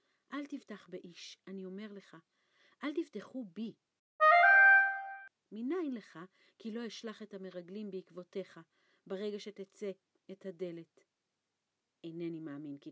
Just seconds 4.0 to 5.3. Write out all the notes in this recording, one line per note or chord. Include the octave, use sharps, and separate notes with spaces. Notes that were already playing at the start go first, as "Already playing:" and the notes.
D#5
F5
G5